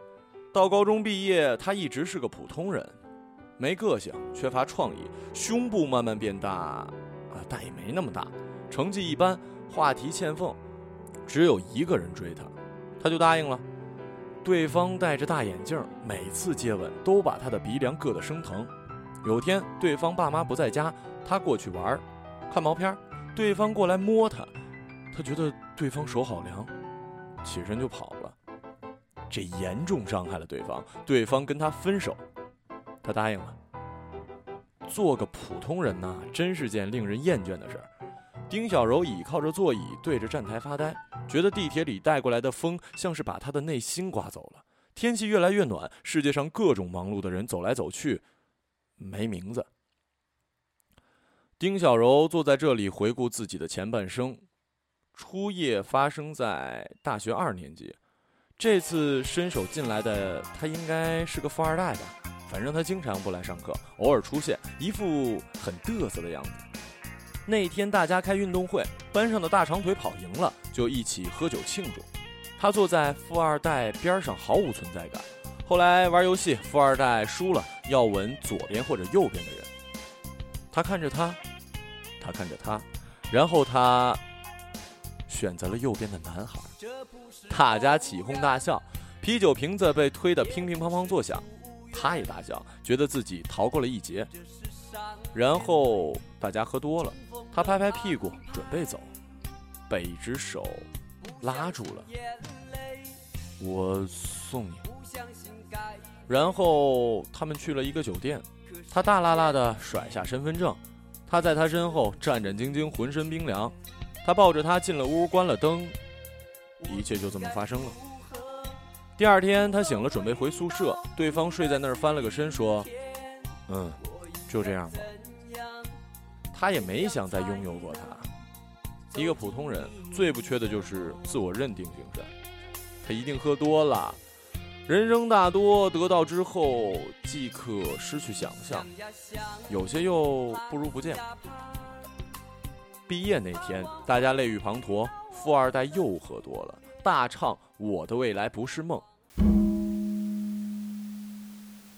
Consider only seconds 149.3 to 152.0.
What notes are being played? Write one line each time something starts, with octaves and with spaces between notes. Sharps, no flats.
G#3 E4